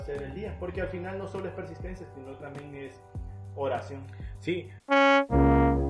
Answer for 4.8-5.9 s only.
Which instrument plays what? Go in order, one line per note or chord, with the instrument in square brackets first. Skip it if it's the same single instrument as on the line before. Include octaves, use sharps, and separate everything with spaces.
[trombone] C#4
[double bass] C#2 [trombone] A#3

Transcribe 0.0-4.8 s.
a ser el día. Porque al final no solo es persistencia, sino también es oración. Sí,